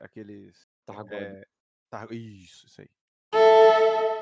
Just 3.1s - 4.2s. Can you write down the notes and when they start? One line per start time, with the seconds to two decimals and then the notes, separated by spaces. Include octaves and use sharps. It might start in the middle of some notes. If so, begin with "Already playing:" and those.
3.33 A4 E5